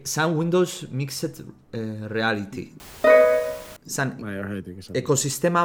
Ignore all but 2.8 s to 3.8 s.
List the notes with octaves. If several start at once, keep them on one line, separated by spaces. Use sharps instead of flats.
B4 C#5 D#5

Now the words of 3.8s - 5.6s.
Zan Bai, ekosistema